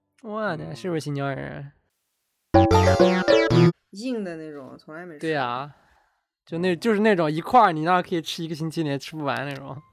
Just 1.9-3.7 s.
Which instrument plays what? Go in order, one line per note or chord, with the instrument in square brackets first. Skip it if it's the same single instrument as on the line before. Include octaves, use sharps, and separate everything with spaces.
[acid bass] F#2 [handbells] E4 C#5 G5
[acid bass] F#2 [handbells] A4 A5 [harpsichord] D#5 F5 D6
[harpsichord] G4 C5 F5 [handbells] C#5 B6
[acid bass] F#3 [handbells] F4 B4 C#5
[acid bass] E4 [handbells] A4 C#5 D5
[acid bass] B2 [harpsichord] E3 F3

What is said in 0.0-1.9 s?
我的是不是新疆人？